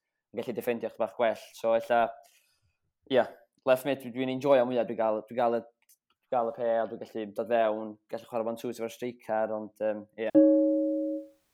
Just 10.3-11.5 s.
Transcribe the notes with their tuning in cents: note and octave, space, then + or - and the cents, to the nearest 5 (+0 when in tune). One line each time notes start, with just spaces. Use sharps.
D#4 +0 C#5 +0